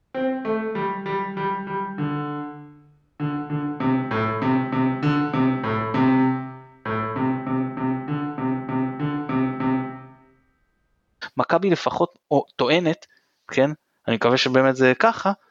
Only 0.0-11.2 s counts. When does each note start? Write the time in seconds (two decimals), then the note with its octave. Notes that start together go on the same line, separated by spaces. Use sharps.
0.14 C4
0.45 A3
0.75 G3
1.06 G3
1.37 G3
1.67 G3
1.98 D3
3.20 D3
3.50 D3
3.80 C3
4.11 A2
4.42 C3
4.72 C3
5.03 D3
5.33 C3
5.64 A2
5.94 C3
6.85 A2
7.16 C3
7.47 C3
7.77 C3
8.08 D3
8.38 C3
8.69 C3
8.99 D3
9.29 C3
9.60 C3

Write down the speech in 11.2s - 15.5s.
מכבי לפחות או טוענת כן? אני מקווה שבאמת זה ככה